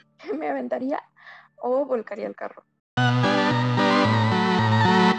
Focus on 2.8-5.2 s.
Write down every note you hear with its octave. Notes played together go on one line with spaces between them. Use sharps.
B2 F#5
G3 B3 D4 G#5
A5
B2 A#5
G3 B3 D4 A#5
C6
A2 B5
A#5
B5
F#3 A3
A2 A#5
A#5
A5
F#3 A3 A#5
B5